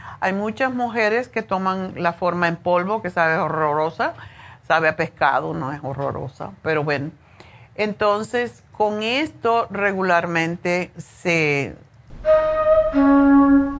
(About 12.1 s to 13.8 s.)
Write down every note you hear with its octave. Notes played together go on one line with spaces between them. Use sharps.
D#5
C#4